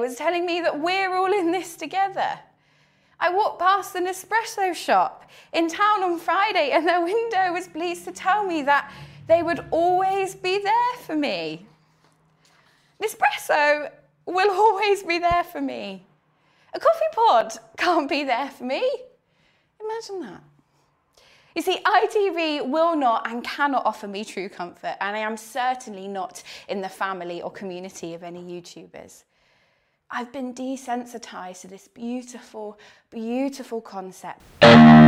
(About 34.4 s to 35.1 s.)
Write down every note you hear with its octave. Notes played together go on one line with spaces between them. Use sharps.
D#3 A#3 A#4 D5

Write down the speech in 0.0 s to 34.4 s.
was telling me that we're all in this together. I walked past a Nespresso shop in town on Friday and their window was pleased to tell me that they would always be there for me. Nespresso will always be there for me. A coffee pod can't be there for me. Imagine that. You see, ITV will not and cannot offer me true comfort, and I am certainly not in the family or community of any YouTubers. I've been desensitized to this beautiful, beautiful concept